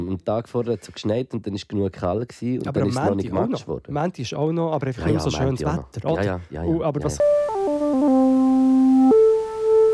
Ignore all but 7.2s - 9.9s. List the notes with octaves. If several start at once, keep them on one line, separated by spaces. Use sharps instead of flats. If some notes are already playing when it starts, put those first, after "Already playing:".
Already playing: D5
A4
G4
D4
D4
C4
D4
C4
A4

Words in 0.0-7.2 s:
Am am Tag vorher hat es so geschneit und dann war es genug kalt gewesen, und aber dann am ist es noch nicht auch gematcht noch. worden. Montag ist auch noch, aber einfach Ja, immer ja, so schönes auch noch. Wetter, Ja, oder? ja, ja, ja, Und- aber ja, was ja.